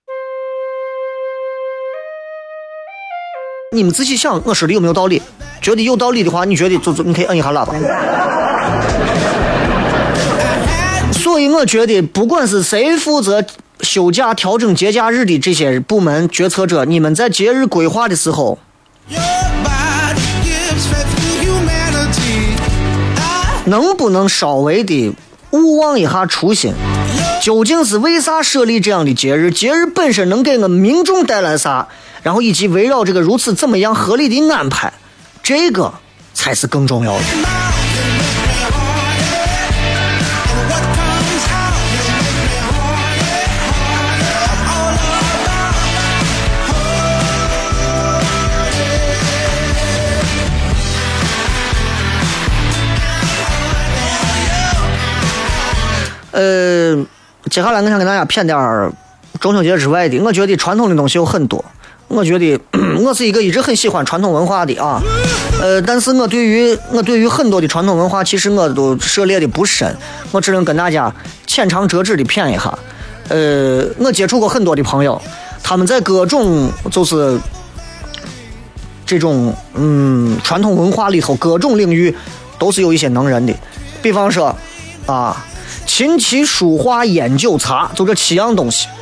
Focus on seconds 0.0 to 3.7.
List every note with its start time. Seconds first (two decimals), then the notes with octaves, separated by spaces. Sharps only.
0.08 C5
1.94 D#5
2.87 G5
3.11 F5
3.34 C5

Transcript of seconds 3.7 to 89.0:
你们仔细想，我说的有没有道理？觉得有道理的话，你觉得就就你可以摁一下喇叭。所以我觉得，不管是谁负责休假、调整节假日的这些部门决策者，你们在节日规划的时候，能不能稍微的勿忘一下初心？究竟是为啥设立这样的节日？节日本身能给我们民众带来啥？然后以及围绕这个如此怎么样合理的安排，这个才是更重要的。呃，接下来我想跟大家谝点儿中秋节之外的。我觉得传统的东西有很多。我觉得我是一个一直很喜欢传统文化的啊。呃，但是我对于我对于很多的传统文化，其实我都涉猎的不深。我只能跟大家浅尝辄止的谝一下。呃，我接触过很多的朋友，他们在各种就是这种嗯传统文化里头各种领域都是有一些能人的。比方说啊。琴棋书画烟酒茶，就这七样东西。